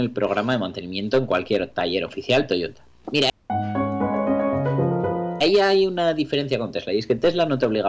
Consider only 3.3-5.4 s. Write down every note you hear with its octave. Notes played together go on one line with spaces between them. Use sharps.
G#2 F#5
C#4 C#5
G#3 B4
C#5
C#4 D#5
C#5
C#3 D#5
B4
F3 B4
A#4
F3 B4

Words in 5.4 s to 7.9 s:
ahí hay una diferencia con Tesla, y es que Tesla no te obliga